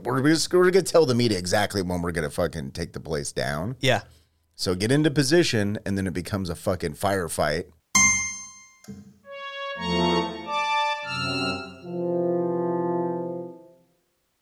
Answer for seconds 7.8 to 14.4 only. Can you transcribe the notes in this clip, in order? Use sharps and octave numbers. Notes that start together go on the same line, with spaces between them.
C6
C#5
E2 F3 A3 A#5 C#6
D5 A5 D6
F#2 C3 E6 F6
C3 E3 F3